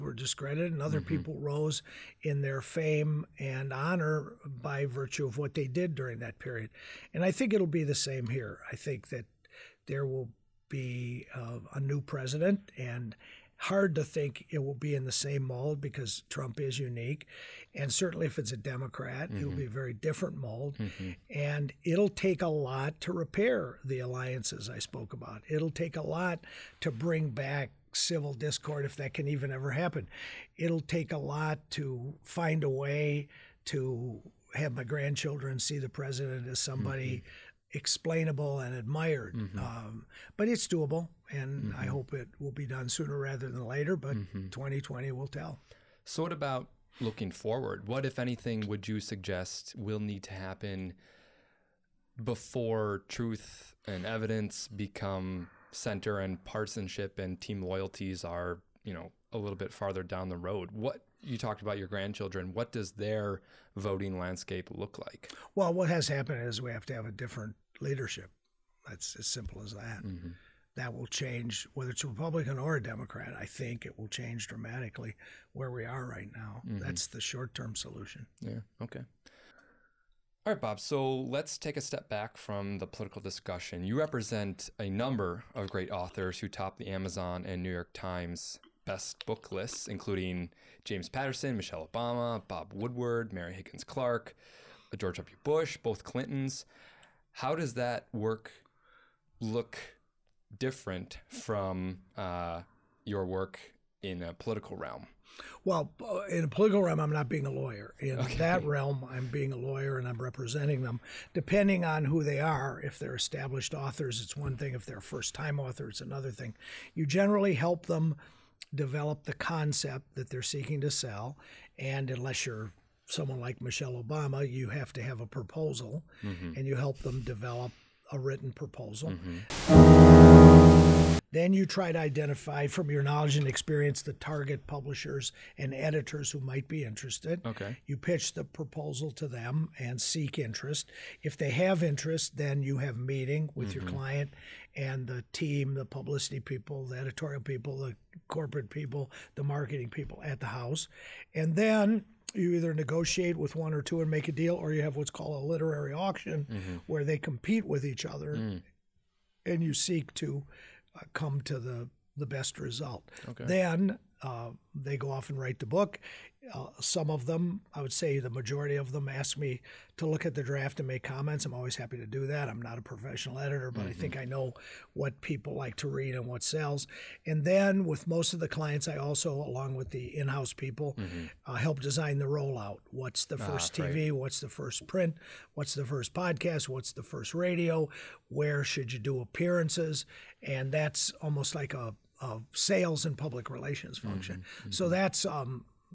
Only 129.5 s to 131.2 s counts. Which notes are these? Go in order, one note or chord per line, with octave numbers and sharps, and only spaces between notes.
E2 D#3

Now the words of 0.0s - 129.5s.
were discredited, and other people rose in their fame and honor by virtue of what they did during that period. And I think it'll be the same here. I think that there will be uh, a new president, and hard to think it will be in the same mold because Trump is unique. And certainly, if it's a Democrat, it'll mm-hmm. be a very different mold. Mm-hmm. And it'll take a lot to repair the alliances I spoke about. It'll take a lot to bring back civil discord, if that can even ever happen. It'll take a lot to find a way to have my grandchildren see the president as somebody mm-hmm. Explainable and admired. Mm-hmm. Um, but it's doable, and I mm-hmm. hope it will be done sooner rather than later. But mm-hmm. 2020 will tell. So, what about looking forward? What, if anything, would you suggest will need to happen before truth and evidence become center and partisanship and team loyalties are, you know, a little bit farther down the road? What you talked about your grandchildren, what does their voting landscape look like? Well, what has happened is we have to have a different leadership. That's as simple as that. Mm-hmm. That will change whether it's a Republican or a Democrat. I think it will change dramatically where we are right now. Mm-hmm. That's the short term solution. Yeah. Okay. All right, Bob. So let's take a step back from the political discussion. You represent a number of great authors who top the Amazon and New York Times best book lists, including James Patterson, Michelle Obama, Bob Woodward, Mary Higgins Clark, George W. Bush, both Clintons. How does that work look different from uh, your work in a political realm? Well, in a political realm, I'm not being a lawyer. In that realm, I'm being a lawyer and I'm representing them. Depending on who they are, if they're established authors, it's one thing. If they're first time authors, it's another thing. You generally help them develop the concept that they're seeking to sell. And unless you're someone like Michelle Obama, you have to have a proposal mm-hmm. and you help them develop a written proposal. Mm-hmm.